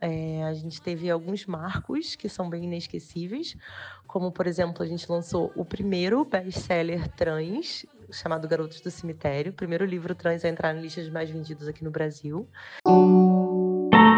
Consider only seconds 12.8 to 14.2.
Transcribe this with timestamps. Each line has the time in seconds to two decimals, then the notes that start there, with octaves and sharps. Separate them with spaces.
12.86 F#3 D4 F#4
13.93 A3 A4 A#5